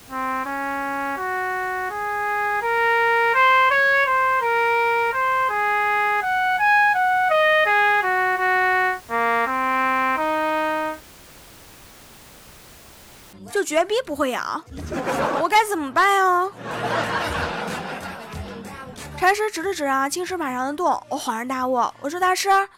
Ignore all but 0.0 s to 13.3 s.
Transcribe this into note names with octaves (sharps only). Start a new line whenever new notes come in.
C4
C#4
F#4
G#4
A#4
C5
C#5
C5
A#4
C5
G#4
F#5
G#5
F#5
D#5
G#4
F#4
F#4
A#3
C4
D#4